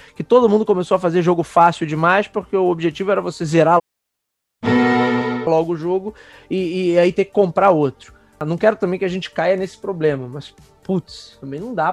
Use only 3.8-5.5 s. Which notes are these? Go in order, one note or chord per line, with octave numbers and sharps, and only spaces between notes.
B2 B3 A4 A#4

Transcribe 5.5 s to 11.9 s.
logo o jogo e, e aí ter que comprar outro. Eu não quero também que a gente caia nesse problema, mas putz, também não dá